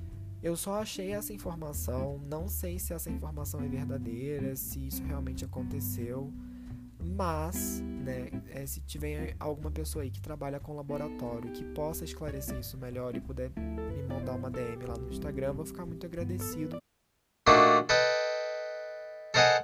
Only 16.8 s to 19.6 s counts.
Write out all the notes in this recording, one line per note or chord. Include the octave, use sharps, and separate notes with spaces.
A#2 A3 A#3 D4 D#4 F#4
A4 B4 D#5 G5
A4 A#4 C5 D#5 F#5 G#5